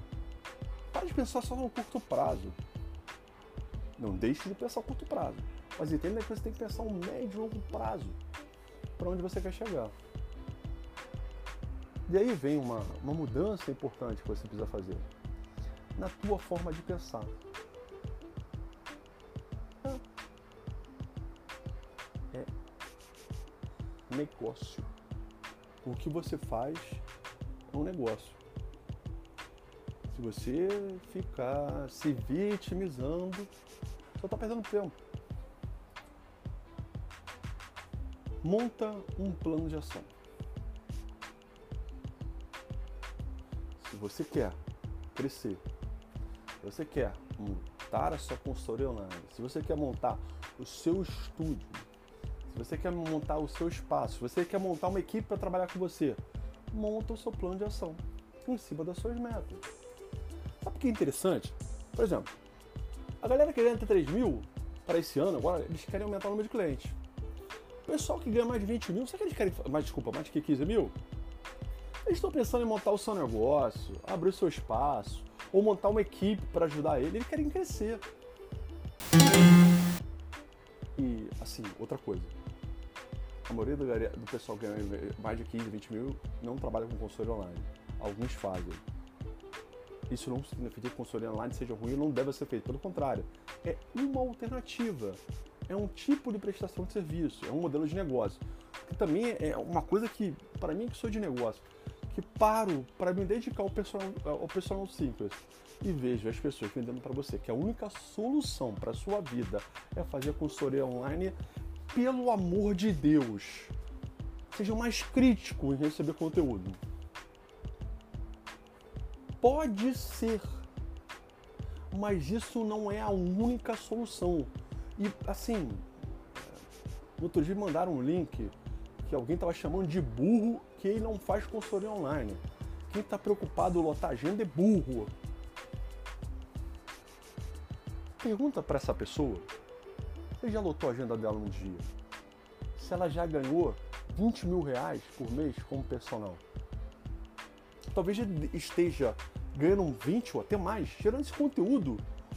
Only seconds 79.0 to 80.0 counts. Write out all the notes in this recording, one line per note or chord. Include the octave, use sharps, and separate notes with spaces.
E3
C#4
G3
F3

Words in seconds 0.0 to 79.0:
Para de pensar só no curto prazo. Não deixe de pensar no curto prazo. Mas entenda que você tem que pensar um médio e longo prazo para onde você quer chegar. E aí vem uma, uma mudança importante que você precisa fazer na tua forma de pensar. É negócio. O que você faz é um negócio. Se você ficar se vitimizando, só está perdendo tempo. Monta um plano de ação. Se você quer crescer, se você quer montar a sua consultoria online, se você quer montar o seu estúdio, se você quer montar o seu espaço, se você quer montar uma equipe para trabalhar com você, monta o seu plano de ação em cima das suas metas. Sabe o que é interessante? Por exemplo, a galera querendo ter 3 mil para esse ano, agora eles querem aumentar o número de clientes. O pessoal que ganha mais de 20 mil, sabe que eles querem mais, desculpa, mais que 15 mil? Eles estão pensando em montar o seu negócio, abrir o seu espaço, ou montar uma equipe para ajudar ele. Eles querem crescer.